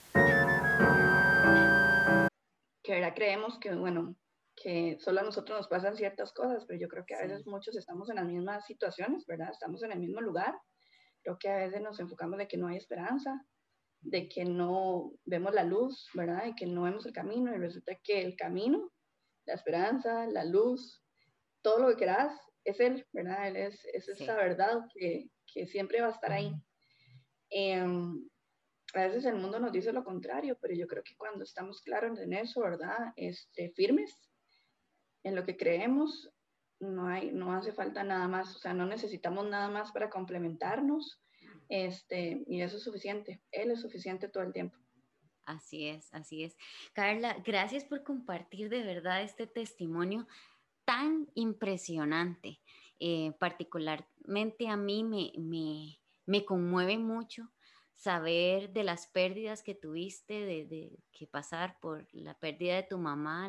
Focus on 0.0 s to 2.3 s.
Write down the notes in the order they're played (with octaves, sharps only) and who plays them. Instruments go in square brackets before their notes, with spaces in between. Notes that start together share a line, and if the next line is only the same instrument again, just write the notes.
[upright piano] E1 D2 C#3 F#3 A#3 [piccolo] A#6
[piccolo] A6
A6
G#6
[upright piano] E1 D2 C#3 F#3 A#3 [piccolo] G6
[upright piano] E2 C#3 E3 G3
C#3 E3 G3